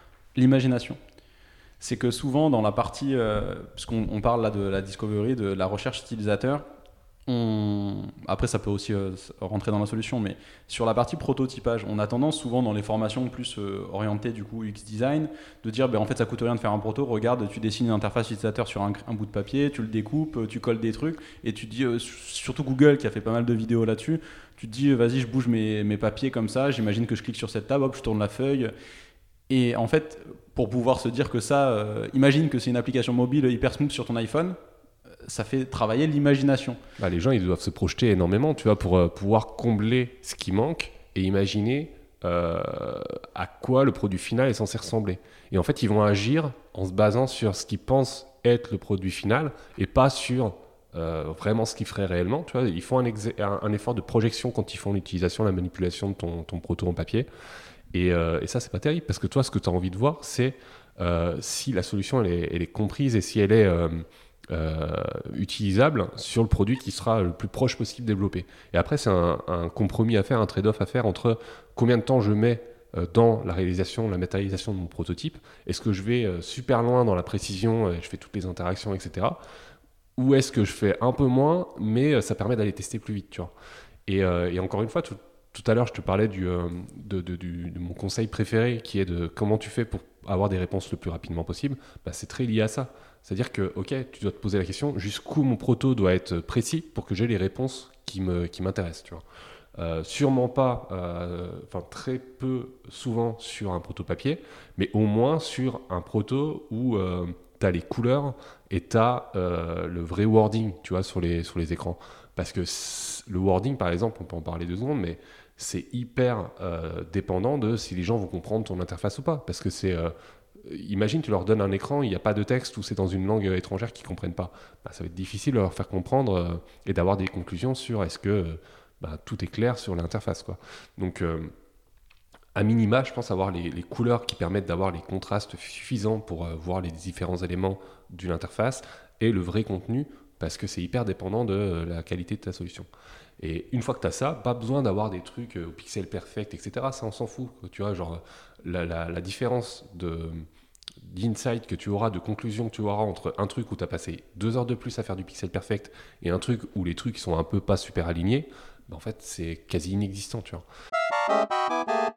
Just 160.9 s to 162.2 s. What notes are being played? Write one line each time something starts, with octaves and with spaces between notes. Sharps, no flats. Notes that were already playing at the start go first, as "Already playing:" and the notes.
E5 F5 E6
D5 F5 A5 A#5 C#6
G#3 A3 C#4 G4 D#5 E5
F#4 D#5 G5 B5 C#6 E6
B3 E4 G#5 D6
A3 A#3 G4 G#4 G#5 A5